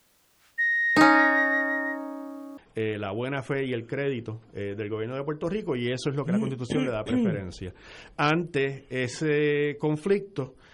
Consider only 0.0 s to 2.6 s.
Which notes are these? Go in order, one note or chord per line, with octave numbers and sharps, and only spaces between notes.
A#6
C#4 D#4